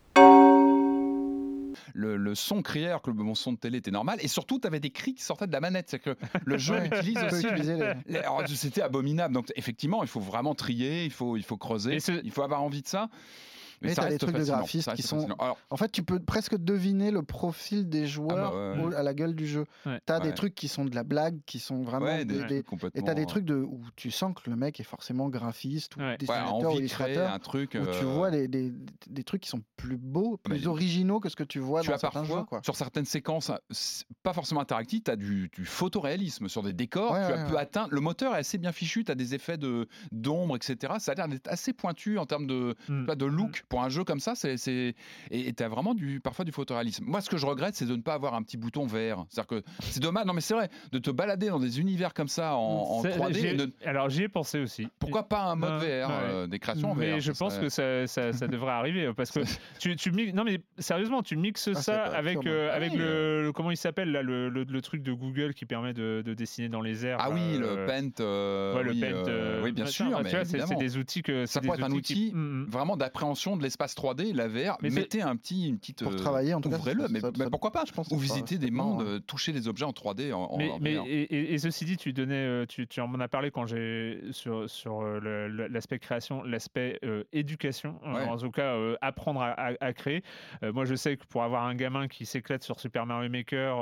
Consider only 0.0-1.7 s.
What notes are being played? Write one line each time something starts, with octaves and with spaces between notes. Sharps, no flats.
C#4 G4 C#5 F#5 A#5